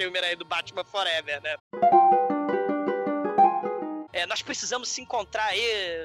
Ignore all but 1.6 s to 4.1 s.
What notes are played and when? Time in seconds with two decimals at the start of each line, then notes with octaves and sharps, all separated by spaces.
1.73 G#4 B4
1.82 F5
1.92 F4 G5
2.11 G#4 B4
2.30 D4
2.49 G4 B4
2.69 D4
2.86 G4 B4
3.06 D4
3.24 G#4 B4
3.38 G5
3.43 F4 G#5
3.63 G#4 B4
3.82 D#4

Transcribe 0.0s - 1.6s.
Aí do Batman Forever, né?